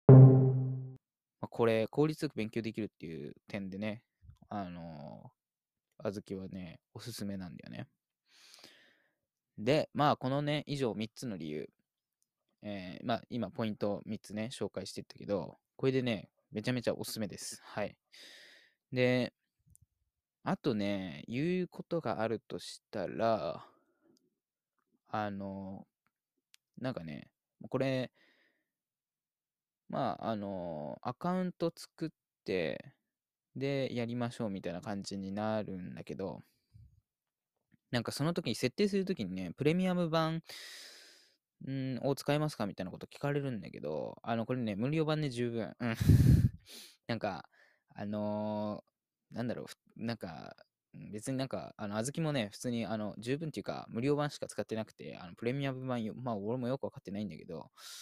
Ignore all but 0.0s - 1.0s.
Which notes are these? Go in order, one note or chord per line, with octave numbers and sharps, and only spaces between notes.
C3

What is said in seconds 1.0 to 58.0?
まあ、これ効率よく勉強できるっていう点でね、あのー、小豆はね、おすすめなんだよね。で、まあこのね、以上3つの理由、えー、まあ今ポイント3つね、紹介してったけど、これでね、めちゃめちゃおすすめです。はい。で、あとね、言うことがあるとしたら、あの、なんかね、これ、まあ、あの、アカウント作って、で、やりましょうみたいな感じになるんだけど、なんかその時に設定するときにね、プレミアム版、んを使いますかみたいなこと聞かれるんだけど、あの、これね、無料版で十分。うん。なんか、あのー、なんだろう、なんか、別になんか、あの、あずきもね、普通に、あの、十分っていうか、無料版しか使ってなくて、あの、プレミアム版、まあ、俺もよくわかってないんだけど、